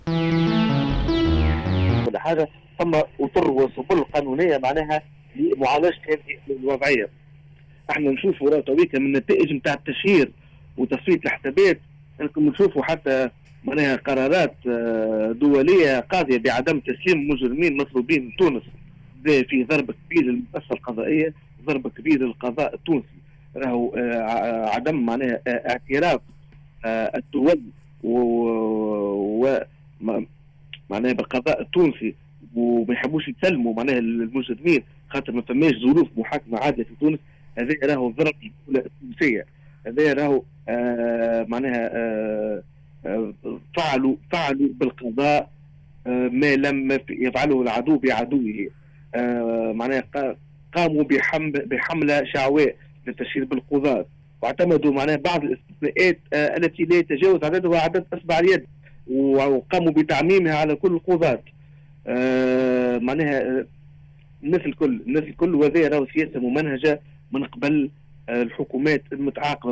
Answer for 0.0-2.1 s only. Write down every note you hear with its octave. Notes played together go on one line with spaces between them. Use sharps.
E3
E3
A3
C#3
F1
E4
D#2
F#2
A#2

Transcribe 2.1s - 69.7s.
ولا حاجة ثم اطر وسبل قانونية معناها لمعالجة هذه الوضعية. إحنا نشوفوا راه تويكا من النتائج نتاع التشهير وتصفيه الحسابات انكم نشوفوا حتى معناها قرارات آه، دولية قاضية بعدم تسليم مجرمين مطلوبين من تونس. في ضرب كبير للمؤسسة القضائية ضرب كبير للقضاء التونسي. راهو عدم معناها اعتراف الدول و معناها بالقضاء التونسي. وما يحبوش يسلموا معناها المجرمين خاطر ما فماش ظروف محاكمة عادلة في تونس. هذا راهو ضرب الدولة التونسية. هذا راهو آه معناها آه آه فعلوا فعلوا بالقضاء آه ما لم يفعله العدو بعدوه. آه معناها قاموا بحمل بحملة شعواء للتشهير بالقضاة واعتمدوا معناها بعض الاستثناءات آه التي لا يتجاوز عددها عدد اصبع اليد وقاموا بتعميمها على كل القضاة آه معناها آه، الناس الكل الناس الكل وهذه راهو سياسه ممنهجة من قبل آه الحكومات المتعاقبة